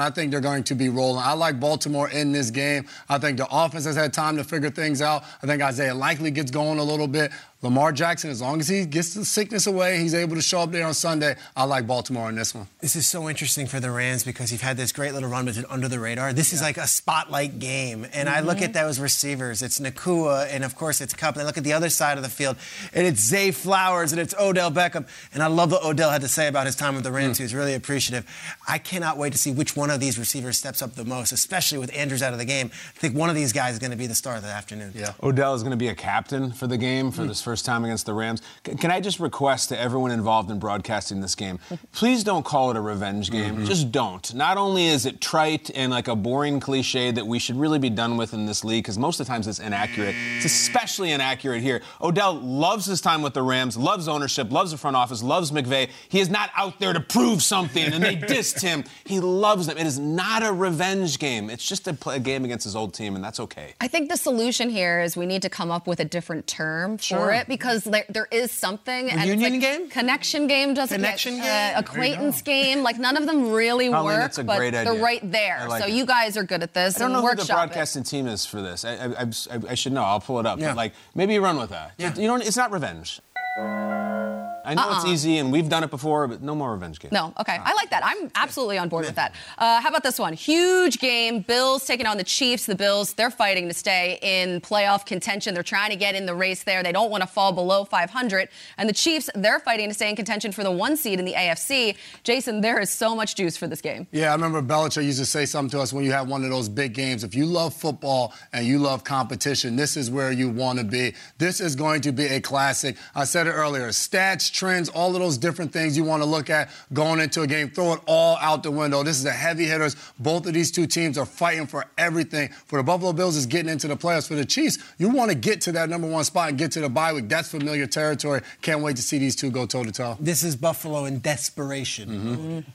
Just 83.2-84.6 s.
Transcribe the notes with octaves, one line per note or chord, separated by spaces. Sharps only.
F#5 B6
A2 G#3
F5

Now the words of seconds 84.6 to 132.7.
I know it's Uh-uh. easy, and we've done it before, but no more revenge games. No, okay. I like that. I'm absolutely on board with that. Uh, how about this one? Huge game. Bills taking on the Chiefs. The Bills, they're fighting to stay in playoff playoff contention. They're trying to get in the race there. They don't want to fall below 500. And the Chiefs, they're fighting to stay in contention for the one seed in the AFC. Jason, there is so much juice for this game. Yeah, I remember Belichick used to say something to us when you have one of those big games. If you love football and you love competition, this is where you want to be. This is going to be a classic. I said it earlier stats, trends, all of those different things you want to look at going into a game. Throw it all out the window. This is a heavy hitters. Both of these two teams are fighting for everything. For the Buffalo Bills, is getting into the playoffs. For the Chiefs, you want to get to that number one spot and get to the bye week. That's familiar territory. Can't wait to see these two go toe to toe. This is Buffalo in desperation. Mm-hmm.